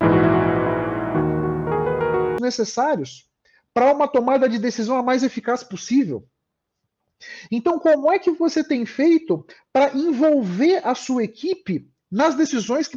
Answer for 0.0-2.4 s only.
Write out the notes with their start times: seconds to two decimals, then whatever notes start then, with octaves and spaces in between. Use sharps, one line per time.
0.01 A#1 G#2 E3 E4
0.13 F#4
0.23 E4
0.34 F#4
0.44 E4
0.55 F#4
0.66 E4
1.15 D#2 D#3 F#4
1.43 F#4
1.67 A#4
1.72 G#4
1.86 B4
2.01 A#4
2.14 F#4